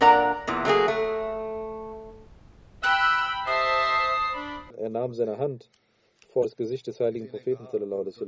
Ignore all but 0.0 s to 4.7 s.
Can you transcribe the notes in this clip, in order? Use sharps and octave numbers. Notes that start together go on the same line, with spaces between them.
A#2 D4 A#4 D5 F#5 A#5
E2 A#2 E3
F#3 A3 A#3 G#4
A3
G5 B5 E6 F#6
G4 C5 D#5 E5 A5 D#6 C7
D4 D5 B5